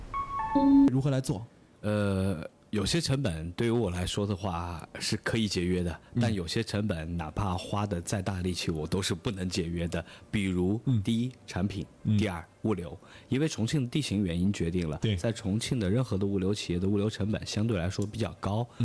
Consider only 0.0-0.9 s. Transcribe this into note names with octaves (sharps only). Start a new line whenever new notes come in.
C#6
A5
C#4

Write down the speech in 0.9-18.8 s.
如何来做？呃。有些成本对于我来说的话是可以节约的，但有些成本哪怕花的再大力气，我都是不能节约的。比如，第一，产品；第二，物流。因为重庆的地形原因决定了，在重庆的任何的物流企业的物流成本相对来说比较高。